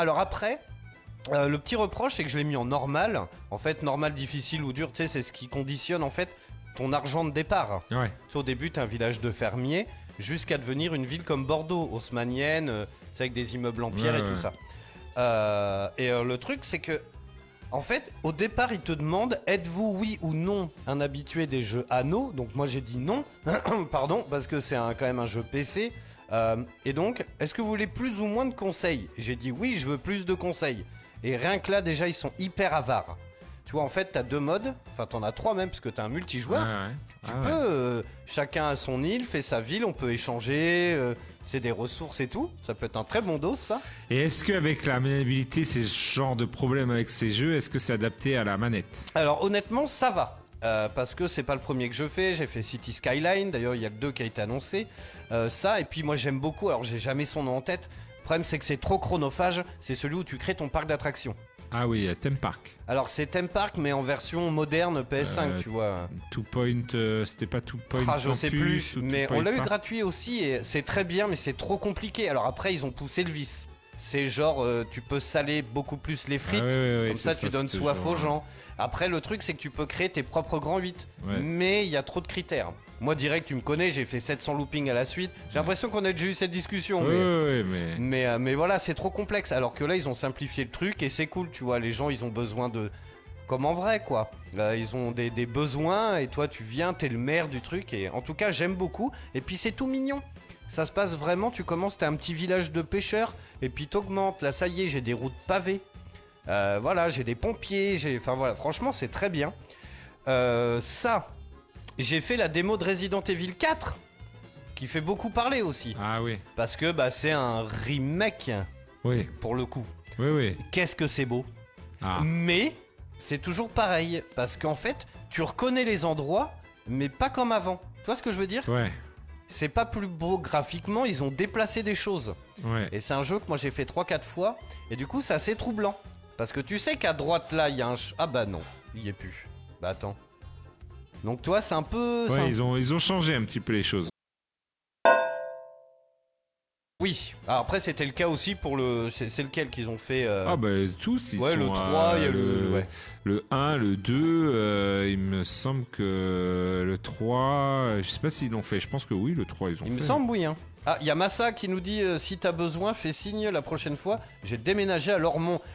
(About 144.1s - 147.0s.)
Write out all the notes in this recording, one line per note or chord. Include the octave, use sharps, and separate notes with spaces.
C5 D5 E5 A5 A#5 C6